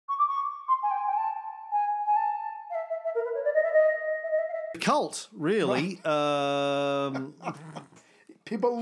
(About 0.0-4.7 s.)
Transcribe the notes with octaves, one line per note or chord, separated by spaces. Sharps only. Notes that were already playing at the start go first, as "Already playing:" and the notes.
C#6
D6
C#6
C6
G#5
G5
G#5
G5
G#5
A5
G#5
G#5
A5
F5
E5
E5
E5
A#4
B4
C#5
D5
D#5
E5
D#5
E5
D#5
E5
F5
E5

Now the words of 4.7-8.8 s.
cult, really. Um, People